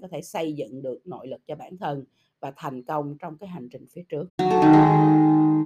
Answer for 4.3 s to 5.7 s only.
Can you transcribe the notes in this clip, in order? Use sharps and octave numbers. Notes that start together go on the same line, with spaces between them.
F#3
A4
D#3
G#3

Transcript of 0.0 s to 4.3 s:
có thể xây dựng được nội lực cho bản thân và thành công trong cái hành trình phía trước.